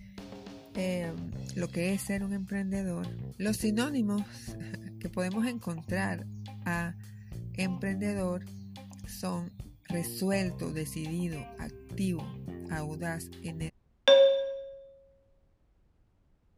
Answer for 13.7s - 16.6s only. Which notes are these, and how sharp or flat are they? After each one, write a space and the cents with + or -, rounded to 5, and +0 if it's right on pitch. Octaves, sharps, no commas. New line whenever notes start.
C#5 -25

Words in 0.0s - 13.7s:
eh, lo que es ser un emprendedor, los sinónimos que podemos encontrar a emprendedor son resuelto, decidido, activo, audaz,